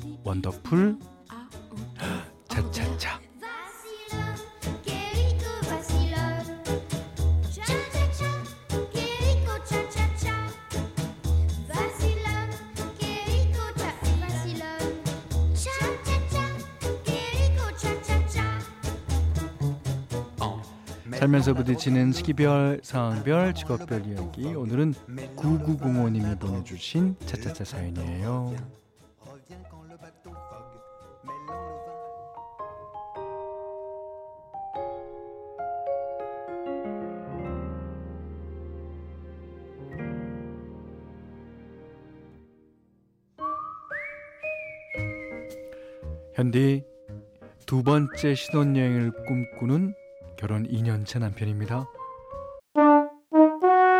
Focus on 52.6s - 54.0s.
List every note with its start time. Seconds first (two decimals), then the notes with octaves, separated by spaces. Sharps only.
52.77 D4
53.34 D#4
53.63 F#4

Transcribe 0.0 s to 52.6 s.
원더풀 살면서 부딪히는 시기별, 상황별, 직업별 이야기. 오늘은 9905님이 보내주신 차차차 사연이에요. 현디 두 번째 신혼여행을 꿈꾸는 결혼 2년차 남편입니다.